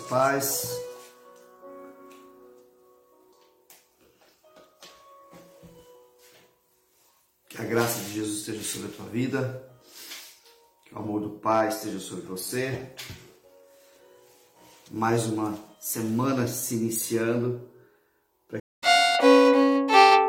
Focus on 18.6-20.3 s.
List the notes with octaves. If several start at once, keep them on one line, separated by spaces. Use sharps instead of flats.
F5 F#5
C#4 B4
C#4
G4 A4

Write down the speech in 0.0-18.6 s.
e paz. Que a graça de Jesus esteja sobre a tua vida, que o amor do Pai esteja sobre você. Mais uma semana se iniciando para